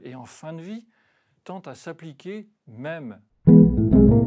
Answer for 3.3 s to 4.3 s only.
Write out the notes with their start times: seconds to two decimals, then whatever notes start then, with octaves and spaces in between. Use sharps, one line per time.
3.47 E3 G#3 B3
3.62 B1
3.77 A2
3.91 B1 C3 F#3 G#3
4.08 A2 A#3